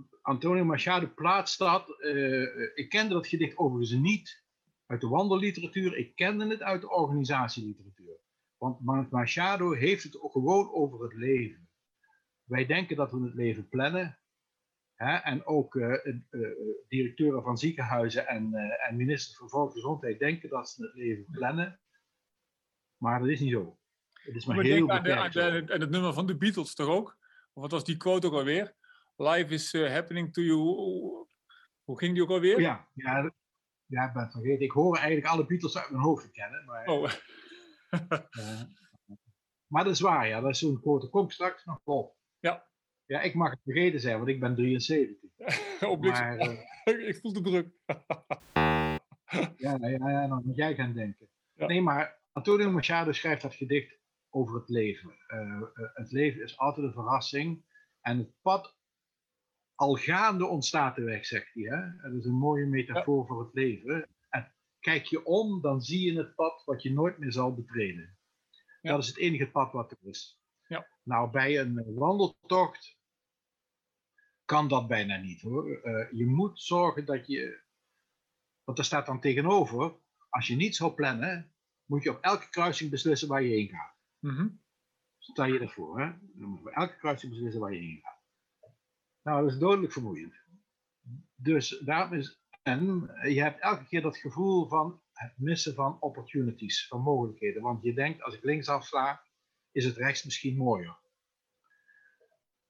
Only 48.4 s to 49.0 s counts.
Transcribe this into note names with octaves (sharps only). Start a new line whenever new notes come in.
D#2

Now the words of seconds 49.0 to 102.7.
ja, ja, ja, dan moet jij gaan denken. Ja. Nee, maar Antonio Machado schrijft dat gedicht over het leven. Uh, het leven is altijd een verrassing. En het pad al gaande ontstaat de weg, zegt hij. Hè? Dat is een mooie metafoor voor het leven. En kijk je om, dan zie je het pad wat je nooit meer zal betreden. Ja. Dat is het enige pad wat er is. Ja. Nou, bij een wandeltocht kan dat bijna niet hoor. Eh, je moet zorgen dat je, want er staat dan tegenover, als je niet zou plannen, moet je op elke kruising beslissen waar je heen gaat. Mhm. Stel je ervoor, hè? Dan moet je bij elke kruising beslissen waar je heen gaat. Nou, dat is dodelijk vermoeiend. Dus daarom is, en je hebt elke keer dat gevoel van het missen van opportunities, van mogelijkheden. Want je denkt, als ik links afsla, is het rechts misschien mooier.